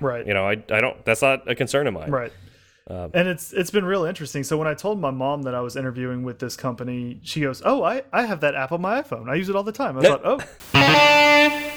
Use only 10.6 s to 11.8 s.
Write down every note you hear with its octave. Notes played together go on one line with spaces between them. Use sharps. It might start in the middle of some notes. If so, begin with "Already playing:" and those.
C#3
C#4
D#3
D4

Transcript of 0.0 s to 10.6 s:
Right. You know, I I don't. That's not a concern of mine. Right. Um, and it's it's been real interesting. So when I told my mom that I was interviewing with this company, she goes, "Oh, I I have that app on my iPhone. I use it all the time." I thought, "Oh,